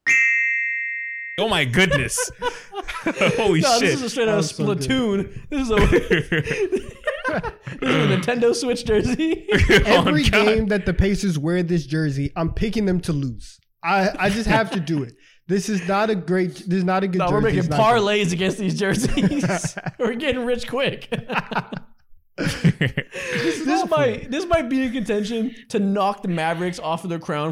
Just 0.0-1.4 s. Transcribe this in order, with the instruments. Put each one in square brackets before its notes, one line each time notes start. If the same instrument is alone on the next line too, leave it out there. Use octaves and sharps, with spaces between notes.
[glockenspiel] A#6 C7 D7 E7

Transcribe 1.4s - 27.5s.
Oh my goodness. Holy No, shit. this is a straight out That was so. Splatoon. this is a this is a Nintendo Switch jersey. Every Oh, game that the Pacers wear this jersey, I'm picking them to lose. I, I just have to do it. This is not a great. This is not a good. no, jersey. we're making It's not good. parlays against these jerseys. we're getting rich quick. this might this might be in contention to knock the Mavericks off of their crown